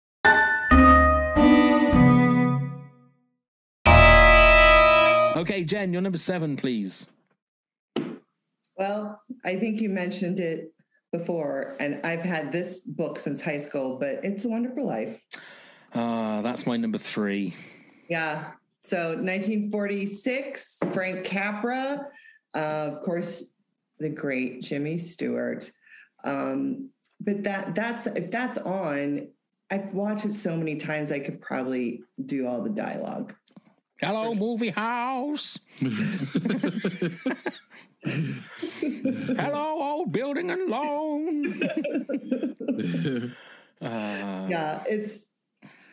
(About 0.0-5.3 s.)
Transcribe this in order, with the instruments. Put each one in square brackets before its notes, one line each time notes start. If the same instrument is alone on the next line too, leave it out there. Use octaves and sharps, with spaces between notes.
[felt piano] A5 F#6 A6
[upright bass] D2 [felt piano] C4 [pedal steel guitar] D#5
[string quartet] B3 D4 [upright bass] D#4
[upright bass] C#3 F3 [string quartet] B3
[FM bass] E1 [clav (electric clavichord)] A#2 [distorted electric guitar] E4 [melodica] D#5